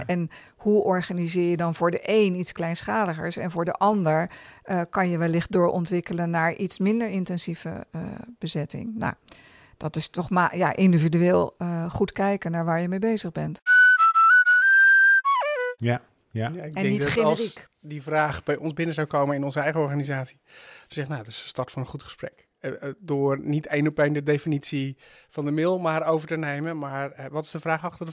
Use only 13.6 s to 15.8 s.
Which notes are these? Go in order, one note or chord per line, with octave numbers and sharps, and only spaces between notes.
F#6
E6
E6
F#6
F#6
G6
C#6
B5
C#5
D5
B4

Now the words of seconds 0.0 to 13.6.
en hoe organiseer je dan voor de een iets kleinschaligers en voor de ander eh, kan je wellicht doorontwikkelen naar iets minder intensieve eh, bezetting. Nou, dat is toch maar ja, individueel eh, goed kijken naar waar je mee bezig bent.